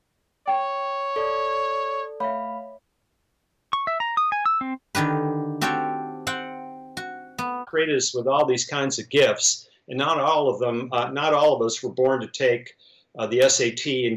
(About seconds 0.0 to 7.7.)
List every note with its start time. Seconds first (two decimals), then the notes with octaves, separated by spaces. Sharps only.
0.47 C#5 G5
1.16 A4 D5
2.20 A3 C#5 E5 F5 B5
3.73 C#6
3.87 E5
4.00 A#5
4.17 D#6
4.32 G#5
4.46 E6
4.61 C4
4.95 D3 D#3 G4 B4
5.61 C4 F#4 G4 A4 C#5 G5
6.27 C4 F#5 G5
6.97 F#4
7.38 B3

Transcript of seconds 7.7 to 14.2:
created us with all these kinds of gifts, and not all of them, uh, not all of us were born to take uh, the SAT and